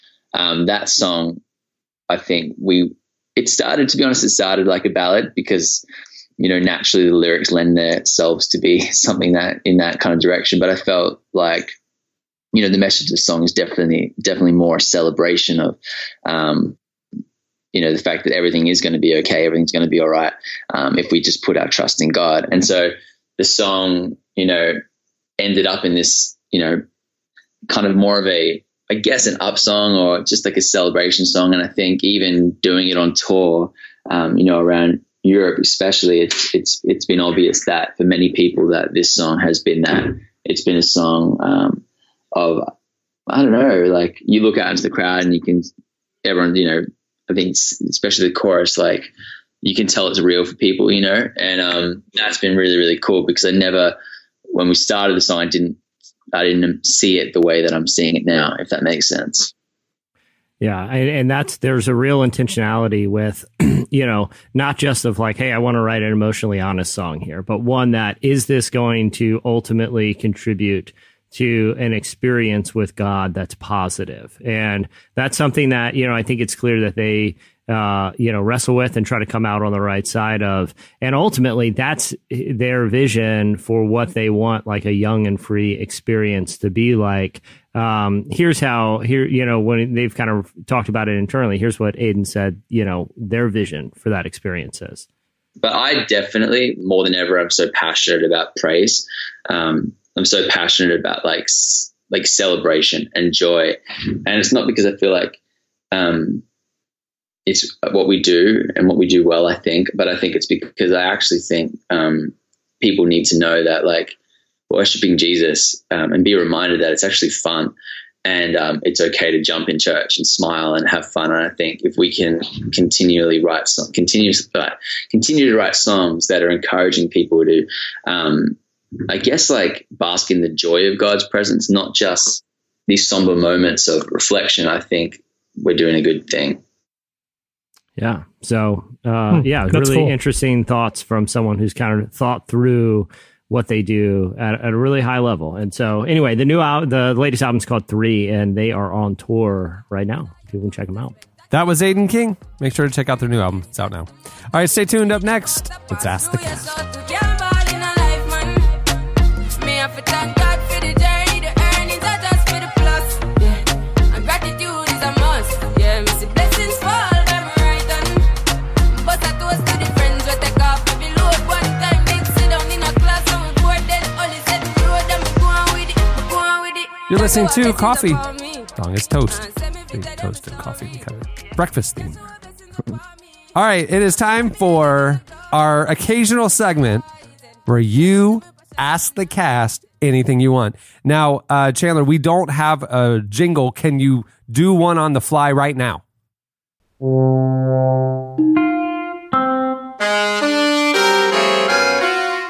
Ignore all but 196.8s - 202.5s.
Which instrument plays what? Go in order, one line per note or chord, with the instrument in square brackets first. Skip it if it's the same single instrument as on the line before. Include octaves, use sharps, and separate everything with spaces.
[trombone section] C3
[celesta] D#4
[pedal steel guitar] F4
[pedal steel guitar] C4 [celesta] E6
[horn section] G#3
D4
F#3 G3 C4 G4 A#4
F3 G3 A3 C4 G#4 C#5
F#2 B3 C#4 F5 G5 G#5
F4 F#4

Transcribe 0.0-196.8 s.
um, that song, I think we, it started, to be honest, it started like a ballad because, you know, naturally the lyrics lend themselves to be something that in that kind of direction. But I felt like, you know, the message of the song is definitely, definitely more a celebration of, um, you know, the fact that everything is going to be okay, everything's going to be all right um, if we just put our trust in God. And so the song, you know, ended up in this, you know, kind of more of a I guess an up song or just like a celebration song. And I think even doing it on tour, um, you know, around Europe especially, it's it's it's been obvious that for many people that this song has been that. It's been a song um, of I don't know, like you look out into the crowd and you can everyone, you know, I think especially the chorus, like you can tell it's real for people, you know, and um, that's been really really cool because I never when we started the song I didn't I didn't see it the way that I'm seeing it now, if that makes sense. Yeah, and, and that's there's a real intentionality with, you know, not just of like, hey, I want to write an emotionally honest song here, but one that is this going to ultimately contribute to an experience with God that's positive, and that's something that you know I think it's clear that they uh, you know, wrestle with and try to come out on the right side of. And ultimately, that's their vision for what they want, like a young and free experience to be like. Um, here's how, here, you know, when they've kind of talked about it internally, here's what Aodhan said, you know, their vision for that experience is. But I definitely, more than ever, I'm so passionate about praise. Um, I'm so passionate about like, like celebration and joy. And it's not because I feel like, um, it's what we do and what we do well, I think. But I think it's because I actually think um, people need to know that, like, worshiping Jesus um, and be reminded that it's actually fun and um, it's okay to jump in church and smile and have fun. And I think if we can continually write some, continue, uh, continue to write songs that are encouraging people to, um, I guess, like bask in the joy of God's presence, not just these somber moments of reflection. I think we're doing a good thing. Yeah. So, uh, Hmm, yeah, really cool. interesting thoughts from someone who's kind of thought through what they do at, at a really high level. And so, anyway, the new out, the latest album is called Three, and they are on tour right now. You can check them out. That was Aodhan King. Make sure to check out their new album. It's out now. All right, stay tuned. Up next, let's ask the cast. You're listening to Coffee. Song is Toast. Big toasted coffee kind of breakfast theme. All right, it is time for our occasional segment where you ask the cast anything you want. Now, uh, Chandler, we don't have a jingle. Can you do one on the fly right now?